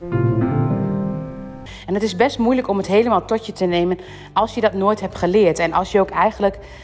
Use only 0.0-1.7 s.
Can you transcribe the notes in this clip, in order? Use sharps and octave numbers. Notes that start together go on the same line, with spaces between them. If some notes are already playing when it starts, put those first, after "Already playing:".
Already playing: F3
A2 C3 F4
A#2
A2
C3
A#2 D3
D#3 G3 C4